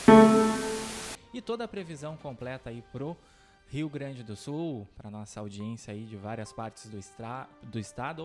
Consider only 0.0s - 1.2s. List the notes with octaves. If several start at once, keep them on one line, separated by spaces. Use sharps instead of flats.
A3